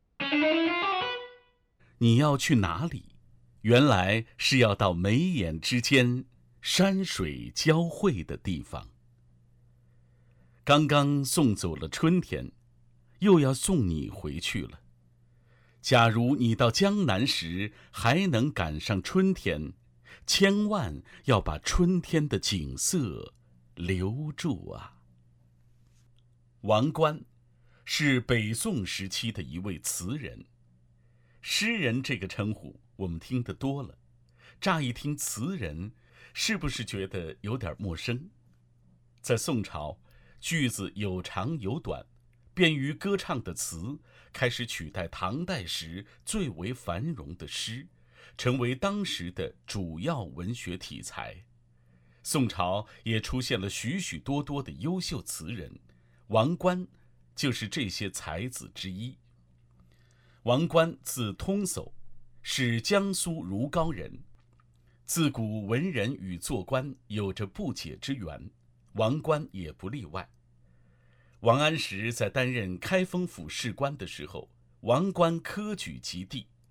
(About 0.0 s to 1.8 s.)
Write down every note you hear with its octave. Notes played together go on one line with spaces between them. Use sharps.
C#4
D4
D#4
E4
F4
G4
F#4
B4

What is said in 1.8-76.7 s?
你要去哪里？原来是要到眉眼之间，山水交汇的地方。刚刚送走了春天，又要送你回去了。假如你到江南时还能赶上春天，千万要把春天的景色留住啊！王冠。是北宋时期的一位词人，诗人这个称呼我们听得多了，乍一听词人，是不是觉得有点陌生？在宋朝，句子有长有短，便于歌唱的词开始取代唐代时最为繁荣的诗，成为当时的主要文学题材。宋朝也出现了许许多多的优秀词人，王观。就是这些才子之一。王观字通叟，是江苏如皋人。自古文人与做官有着不解之缘，王观也不例外。王安石在担任开封府事官的时候，王观科举及第。